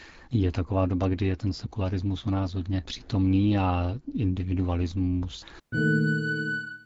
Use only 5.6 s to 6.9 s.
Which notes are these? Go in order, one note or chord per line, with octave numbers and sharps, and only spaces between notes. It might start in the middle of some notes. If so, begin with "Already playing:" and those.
A#2 D#3 A3 F#6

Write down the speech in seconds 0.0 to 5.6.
je taková doba, kdy je ten sekularismus u nás hodně přítomný a individualismus.